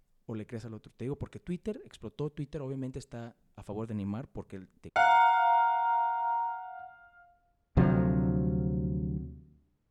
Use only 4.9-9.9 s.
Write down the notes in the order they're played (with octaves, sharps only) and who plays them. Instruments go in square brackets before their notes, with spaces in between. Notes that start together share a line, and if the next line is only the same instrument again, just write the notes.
[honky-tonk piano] F5 [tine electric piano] F#5 [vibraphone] A#5
[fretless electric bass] D2 C3 F3 F#3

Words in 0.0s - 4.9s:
o le crees al otro. Te digo porque Twitter explotó, Twitter obviamente está a favor de Neymar porque el, te